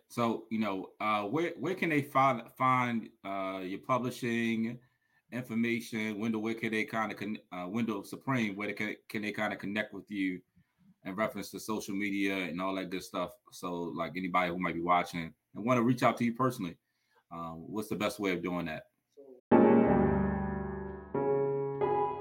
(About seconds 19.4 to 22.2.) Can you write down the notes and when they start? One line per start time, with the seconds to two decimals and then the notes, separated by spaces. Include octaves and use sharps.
19.51 A#2 G3 G#3 C#4 A5
19.86 D2 G2
21.14 C#3
21.81 G#4 G#5 B5